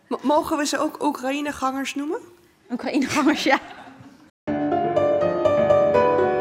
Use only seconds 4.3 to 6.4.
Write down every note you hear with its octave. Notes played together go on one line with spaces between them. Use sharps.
D2 D4
F4
D3
D5
F3 D#5
D5
D2
D5
D2 B4
F#4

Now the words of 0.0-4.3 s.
M- mogen we ze ook Oekraïne-gangers noemen? Oekraïne-gangers, ja.